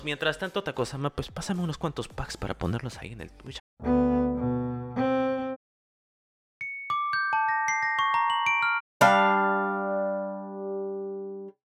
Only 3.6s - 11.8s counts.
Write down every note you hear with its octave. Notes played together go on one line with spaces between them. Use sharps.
D2 B3
B2
C4
C#7
D6
G6
A5
A#6
C7
A#6
C#6
A#5
F#7
D7
F6
G3 D4 F5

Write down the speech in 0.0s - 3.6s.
Mientras tanto, Takosama, pues pásame unos cuantos packs para ponerlos ahí en el Twitch.